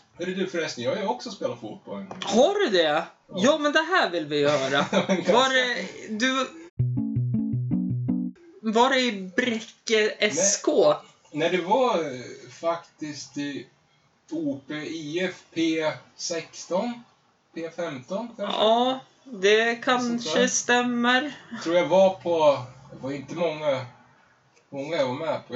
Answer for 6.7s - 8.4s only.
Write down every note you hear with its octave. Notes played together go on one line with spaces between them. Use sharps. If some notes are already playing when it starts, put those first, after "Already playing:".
B2
A3 C#4
B2
A3 C#4
B2
F#3 B3 D4
B2
F#3 B3 D4